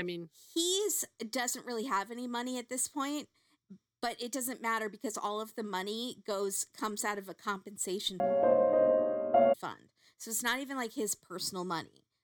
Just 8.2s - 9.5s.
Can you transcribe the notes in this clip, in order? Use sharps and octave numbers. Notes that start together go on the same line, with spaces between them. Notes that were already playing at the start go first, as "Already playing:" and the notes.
Already playing: G3 C#5 F5
C5 D#5
C5 D#5
C#5 F5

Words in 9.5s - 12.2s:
fund. So it's not even like his personal money